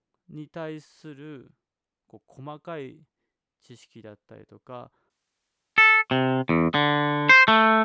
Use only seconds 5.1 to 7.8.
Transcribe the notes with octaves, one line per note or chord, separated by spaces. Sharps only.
A4
C3
E2
D3
C5
A3